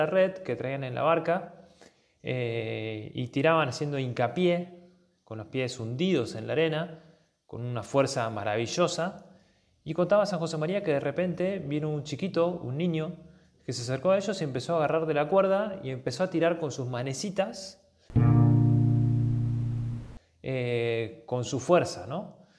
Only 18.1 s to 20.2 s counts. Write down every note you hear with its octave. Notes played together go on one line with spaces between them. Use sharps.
A#2 D3